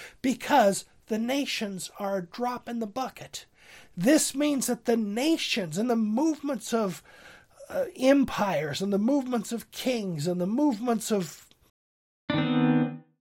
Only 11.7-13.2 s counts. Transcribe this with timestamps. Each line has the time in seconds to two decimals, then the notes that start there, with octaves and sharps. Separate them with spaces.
12.30 D4
12.34 D#3
12.38 C4
12.42 B3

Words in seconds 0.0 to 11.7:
Because the nations are a drop in the bucket. This means that the nations and the movements of uh, empires and the movements of kings and the movements of,